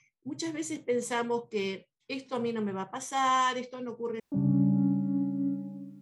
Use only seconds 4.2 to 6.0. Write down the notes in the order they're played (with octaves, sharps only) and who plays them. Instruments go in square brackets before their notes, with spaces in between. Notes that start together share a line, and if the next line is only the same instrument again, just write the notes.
[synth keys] C#3 G3 D4 [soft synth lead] C#4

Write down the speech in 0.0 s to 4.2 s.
muchas veces pensamos que esto a mí no me va a pasar, esto no ocurre